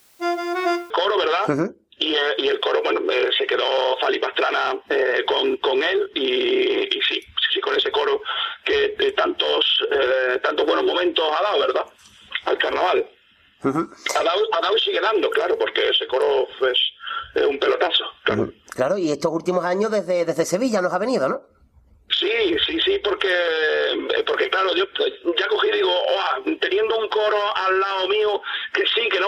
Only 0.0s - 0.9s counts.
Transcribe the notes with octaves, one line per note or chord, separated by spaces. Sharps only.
F4 F5
F4 F5
F#4 F#5
F4 F5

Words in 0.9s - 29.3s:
coro, ¿verdad? Y, eh, y el coro, bueno, eh, se quedó Fali Pastrana eh, con, con él y, y sí, sí, con ese coro que eh, tantos, eh, tantos buenos momentos ha dado, ¿verdad? Al carnaval. Ha dado, ha dado y sigue dando, claro, porque ese coro es, es un pelotazo. Claro, y estos últimos años desde, desde Sevilla nos ha venido, ¿no? Sí, sí, sí, porque, porque claro, yo ya cogí y digo, "Oa, teniendo un coro al lado mío, que sí, que no